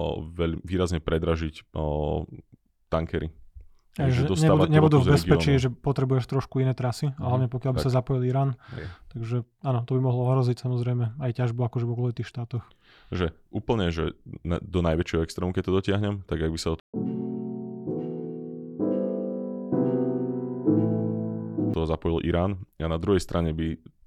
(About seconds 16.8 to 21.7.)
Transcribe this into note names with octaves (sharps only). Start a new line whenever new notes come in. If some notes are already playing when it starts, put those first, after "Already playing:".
C3 F#3 A3
E3 B3 F#4 A4
G3 B3 E4 A4 C5
C3 F#3 B3 E4 G4
A2 E3 A3 E4 A4
A2 F#3 B3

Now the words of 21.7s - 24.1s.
toho zapojil Irán a na druhej strane by